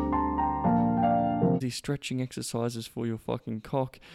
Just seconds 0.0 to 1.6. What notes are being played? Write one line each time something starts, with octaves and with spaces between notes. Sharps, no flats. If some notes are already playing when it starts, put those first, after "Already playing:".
Already playing: D2 D3 G3 C4 A#5 D6
A5 C6
G5 A#5
A#2 F3 A#3 D4 F5 A5
G5
D5 F5
C3 F3 A#4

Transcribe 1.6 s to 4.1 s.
these stretching exercises for your fucking cock,